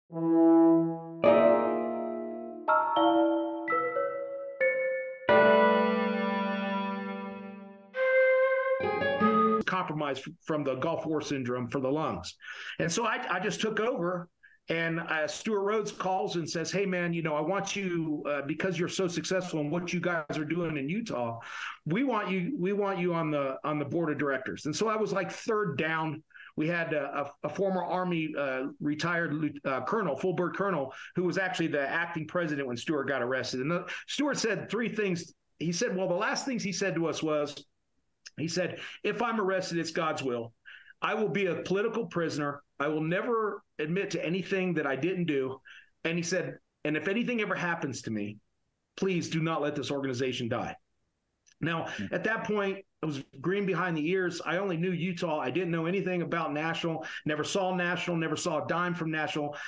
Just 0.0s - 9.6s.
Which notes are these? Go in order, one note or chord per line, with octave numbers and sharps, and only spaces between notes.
E3
A#3 D#4 F4 G#4 D5 E5
D#5 A5 A#5 C#6 E6 F6
E4 D5 F5 A5 G7
B4 E6 B6
C#5
C5 A6 C#7
G3 A3 B4 D5
C5
G#4 G5
C#5
A3 D#6